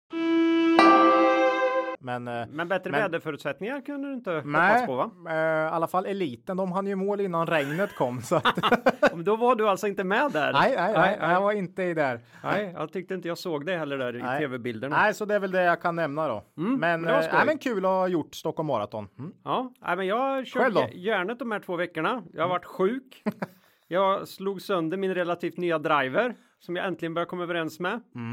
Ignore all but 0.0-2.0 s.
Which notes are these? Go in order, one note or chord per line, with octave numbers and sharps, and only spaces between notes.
E4
G4 C5